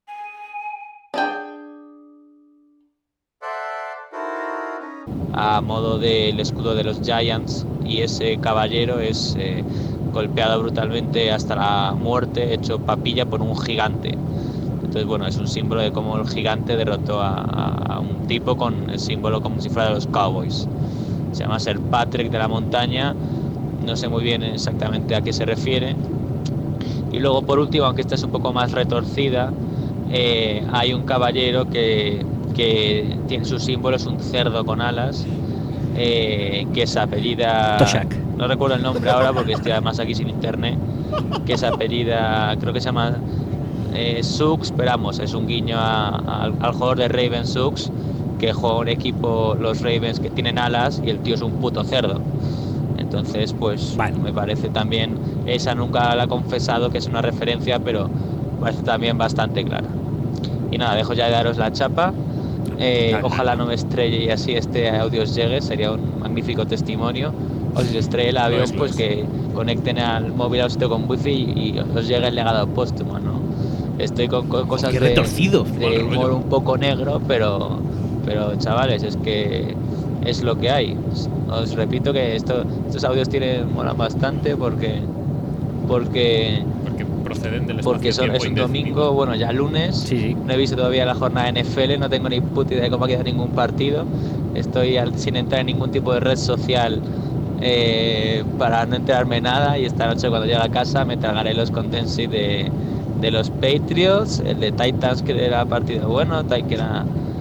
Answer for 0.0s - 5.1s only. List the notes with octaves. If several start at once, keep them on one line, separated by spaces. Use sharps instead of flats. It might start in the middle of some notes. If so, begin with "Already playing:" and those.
G#5
D4 G#4 G5
A4 C5 D5 E5 F#5 C6
D#4 E4 F#4 A4 A#4 C5
C#4 D#4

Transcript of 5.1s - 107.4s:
a modo del escudo de los Giants y ese caballero es eh, golpeado brutalmente hasta la muerte, hecho papilla por un gigante. Entonces, bueno, es un símbolo de cómo el gigante derrotó a, un tipo con el símbolo como si fuera de los Cowboys. Se llama Sir Patrick de la Montaña, no sé muy bien exactamente a qué se refiere. Y luego, por último, aunque esta es un poco más retorcida, eh, hay un caballero que, que tiene su símbolo, es un cerdo con alas, eh, que se apellida... Toshak. No recuerdo el nombre ahora porque estoy además aquí sin internet, que se apellida, creo que se llama eh, Sux, esperamos, es un guiño a- al- al jugador de Raven Sux, que juega un equipo, los Ravens, que tienen alas y el tío es un puto cerdo. Entonces, pues me parece también, esa nunca la ha confesado que es una referencia, pero parece también bastante clara. Y nada, dejo ya de daros la chapa. Eh, ojalá no me estrelle y así este audio os llegue, sería un magnífico testimonio. O si se estrella el avión, pues es. que conecten al móvil a usted con wifi y os llegue el legado póstumo, ¿no? Estoy con, con cosas de, retorcido. de humor un poco negro, pero, pero chavales, es que es lo que hay. Os repito que esto, estos audios tienen molan bastante porque Porque proceden del porque son, es un domingo, bueno, ya lunes. No he visto todavía la jornada de NFL, no tengo ni puta idea de cómo ha quedado ningún partido. Estoy al- sin entrar en ningún tipo de red social eh, para no enterarme nada. Y esta noche, cuando llegue a casa, me tragaré los condensed de, de los Patriots, el de Titans, que era partido bueno, Tai- que era,